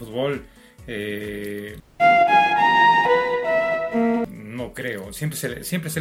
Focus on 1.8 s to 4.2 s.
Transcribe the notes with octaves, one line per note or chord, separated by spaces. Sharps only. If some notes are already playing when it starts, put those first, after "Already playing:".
F5
G#5
A#5
B4
E5
A#3